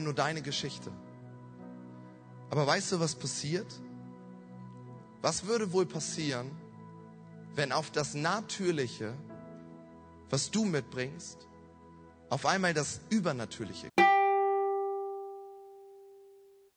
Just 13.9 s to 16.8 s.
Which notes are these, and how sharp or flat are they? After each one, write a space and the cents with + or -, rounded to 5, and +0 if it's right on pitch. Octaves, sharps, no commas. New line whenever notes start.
G4 +10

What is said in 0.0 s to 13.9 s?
nur deine Geschichte. Aber weißt du, was passiert? Was würde wohl passieren, wenn auf das Natürliche, was du mitbringst, auf einmal das Übernatürliche